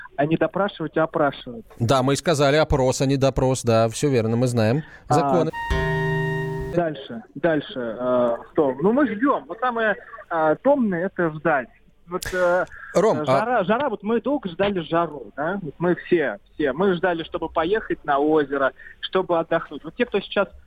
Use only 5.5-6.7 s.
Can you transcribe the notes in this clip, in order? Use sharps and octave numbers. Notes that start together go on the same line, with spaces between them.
A#5
C3 D#3
E3